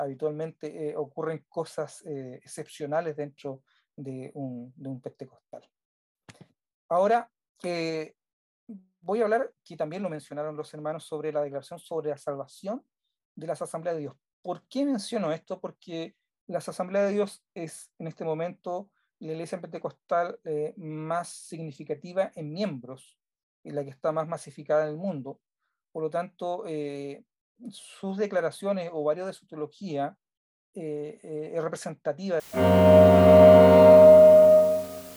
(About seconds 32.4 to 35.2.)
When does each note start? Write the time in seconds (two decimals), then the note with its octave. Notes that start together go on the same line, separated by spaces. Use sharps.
32.55 F#2 C3 A#3 D#5